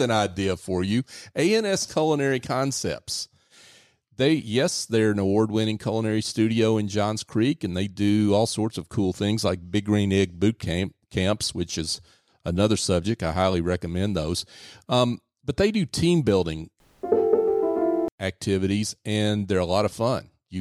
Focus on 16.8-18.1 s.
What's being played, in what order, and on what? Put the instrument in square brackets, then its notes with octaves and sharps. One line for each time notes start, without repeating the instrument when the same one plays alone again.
[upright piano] F4
A4
G4
A4
G4
E4
F4
E4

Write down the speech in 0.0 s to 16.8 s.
an idea for you ANS Culinary Concepts. They, yes, they're an award winning culinary studio in Johns Creek, and they do all sorts of cool things like Big Green Egg Boot Camp camps, which is another subject. I highly recommend those. Um, but they do team building